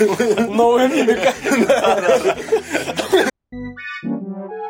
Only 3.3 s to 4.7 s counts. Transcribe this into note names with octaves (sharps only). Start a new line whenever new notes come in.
G1 B3 B6
D6 F#6 A6 A#6 C#7 D#7
E3 G3 A#3 C#4 D4
F#3 G3
A4 F#5 G#5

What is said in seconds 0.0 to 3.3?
Новая мимика.